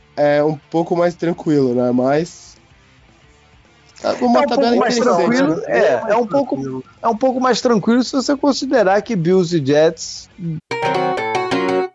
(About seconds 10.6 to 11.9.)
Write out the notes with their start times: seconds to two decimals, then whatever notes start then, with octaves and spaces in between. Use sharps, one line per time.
10.71 A#4
10.82 D#3 F#3 C4
10.94 F#4
11.17 A2 A4
11.35 F#4
11.51 F#3 A#3 C#4 F4
11.69 F#4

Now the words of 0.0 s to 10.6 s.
é um pouco mais tranquilo, né? Mas Tá uma é um pouco mais tranquilo. Né? É, é, é, um pouco, é um pouco mais tranquilo se você considerar que Bills e Jets